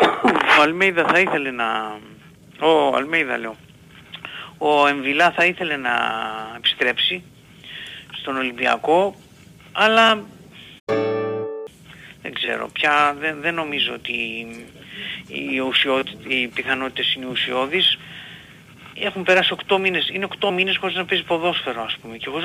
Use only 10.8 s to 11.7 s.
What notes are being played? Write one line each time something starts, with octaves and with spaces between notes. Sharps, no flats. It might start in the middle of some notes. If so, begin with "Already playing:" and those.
A2 G3 D4 A4 C#5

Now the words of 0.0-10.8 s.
ο Αλμέιδα θα ήθελε να... Ο Αλμέιδα λέω. Ο Εμβιλά θα ήθελε να επιστρέψει στον Ολυμπιακό, αλλά